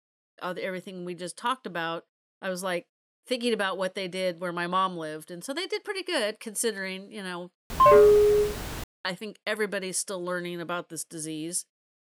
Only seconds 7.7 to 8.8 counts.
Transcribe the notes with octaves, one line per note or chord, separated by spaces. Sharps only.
C6
D5
G#4